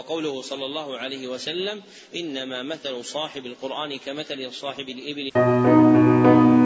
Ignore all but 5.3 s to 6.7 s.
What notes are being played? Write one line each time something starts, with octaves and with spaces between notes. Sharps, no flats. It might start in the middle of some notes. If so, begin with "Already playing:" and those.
B2 D#5
B3 D#4
B2
B3 D#4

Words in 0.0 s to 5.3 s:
قوله صلى الله عليه وسلم إنما مثل صاحب القرآن كمثل صاحب الإبل